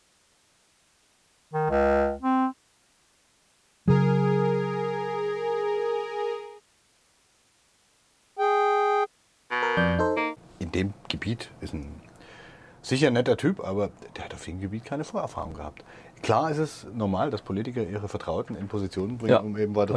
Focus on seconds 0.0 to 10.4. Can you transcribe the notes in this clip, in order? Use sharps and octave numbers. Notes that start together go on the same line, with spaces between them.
D#3
C#2
C4
C#3 F#3 G#4 A#4
G#4 G5
B2
A#4
F2 D5 G6
D#4 A4 C5
A#3 D#4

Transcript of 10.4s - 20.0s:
in dem Gebiet ist ein sicher netter Typ, aber der hat auf dem Gebiet keine Vorerfahrung gehabt. Klar ist es normal, dass Politiker ihre Vertrauten in Positionen bringen, ja, um eben weiter